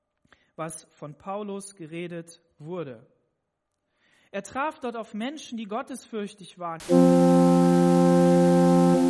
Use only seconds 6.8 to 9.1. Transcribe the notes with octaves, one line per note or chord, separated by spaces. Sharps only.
F3 C4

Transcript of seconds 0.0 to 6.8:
was von Paulus geredet wurde. Er traf dort auf Menschen, die gottesfürchtig waren.